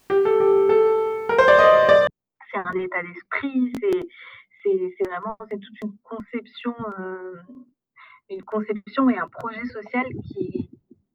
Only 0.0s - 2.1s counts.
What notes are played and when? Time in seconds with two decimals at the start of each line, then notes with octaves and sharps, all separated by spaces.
0.10 G4
0.25 A4
0.40 G4
0.69 A4
1.29 A#4
1.38 C5
1.48 D5
1.58 D#5
1.89 D5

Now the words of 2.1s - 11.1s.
un état d'esprit, c'est c'est vraiment toute une conception, euh, une conception et un projet social qui